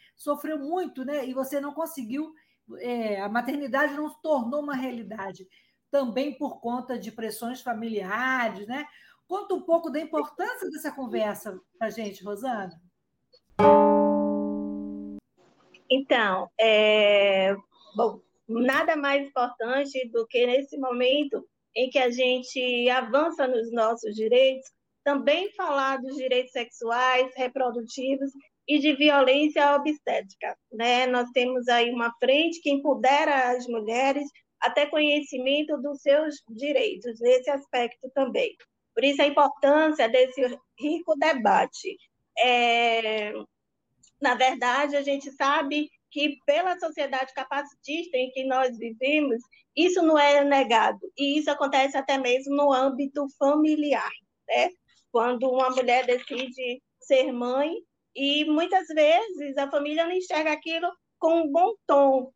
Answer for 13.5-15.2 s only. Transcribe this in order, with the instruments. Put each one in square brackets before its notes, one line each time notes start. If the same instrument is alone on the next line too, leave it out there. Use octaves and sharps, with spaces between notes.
[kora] G#3 D4